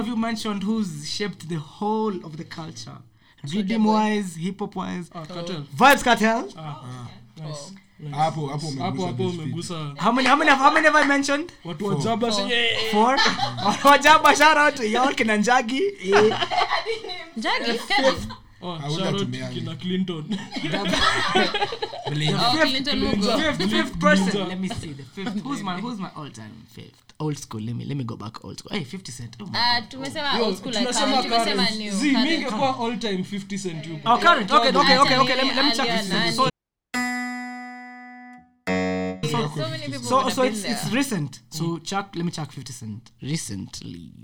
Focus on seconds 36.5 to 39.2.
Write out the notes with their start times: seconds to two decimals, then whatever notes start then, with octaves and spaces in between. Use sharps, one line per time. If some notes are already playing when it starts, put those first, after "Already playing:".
36.94 B3
38.67 F#2